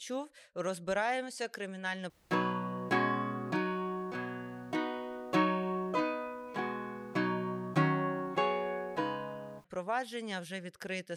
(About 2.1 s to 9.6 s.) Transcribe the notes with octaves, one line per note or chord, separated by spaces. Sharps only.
B2 F#3 D#4 B4
B2 G#3 C#4 F#4
F#3 D#4 F#4
B2 F#3 B3
B3 D#4 F#4
F#3 D#4 F#4 C#5
B3 D#4 B4 D#5
B2 G#3 B3 F#4
B2 F#3 D#4
D#3 F#3 C#4
F#3 B3 G#4 C#5
C#3 G#3 D#4 B4